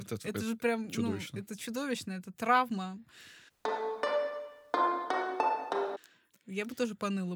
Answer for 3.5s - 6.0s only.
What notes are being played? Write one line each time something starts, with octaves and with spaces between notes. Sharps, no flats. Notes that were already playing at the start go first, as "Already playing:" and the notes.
A3
D5
F4
F#4
A5
G3